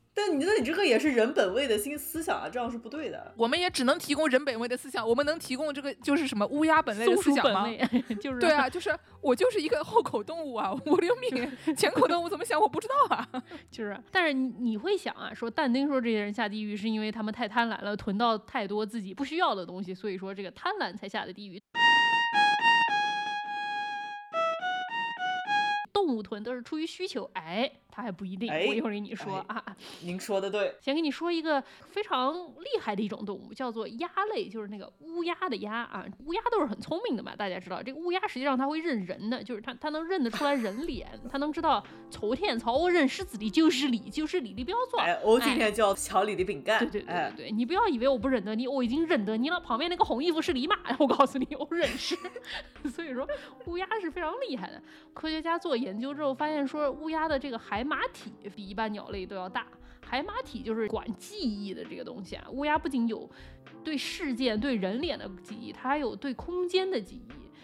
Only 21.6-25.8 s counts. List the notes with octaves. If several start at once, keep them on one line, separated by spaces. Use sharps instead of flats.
A#5
G#5
A#5
G#5
G#5
E5
F#5
A#5
F#5
G#5